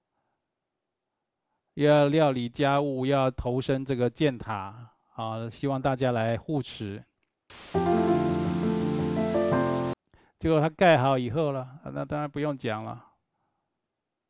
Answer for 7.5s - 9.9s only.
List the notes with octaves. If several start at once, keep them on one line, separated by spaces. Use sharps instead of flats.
F2 G4
F4
A3 E4
D3 F4
F2
F2
A3
D3
F2
A3 E5
F3 D5
C3 C5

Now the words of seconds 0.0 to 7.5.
要料理家务，要投身这个建塔啊，希望大家来护持。